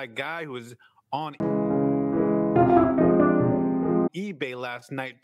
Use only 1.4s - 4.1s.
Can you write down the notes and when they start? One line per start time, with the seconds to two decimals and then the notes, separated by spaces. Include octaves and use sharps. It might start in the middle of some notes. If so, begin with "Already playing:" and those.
Already playing: C#3 E3 G#3
1.70 C#3
2.13 E3 G#3
2.55 C3 F4
2.70 F4
2.77 E4
2.98 F3 G#3 D#4
3.20 D4
3.40 C3
3.83 F3 G#3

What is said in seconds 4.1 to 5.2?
eBay last night